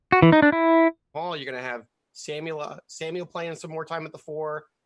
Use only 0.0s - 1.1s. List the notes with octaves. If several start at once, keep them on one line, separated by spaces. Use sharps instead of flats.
F#4
E3
D#4
D4
E4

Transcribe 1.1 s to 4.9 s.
Hall you're going to have Samuel uh, Samuel playing some more time at the four.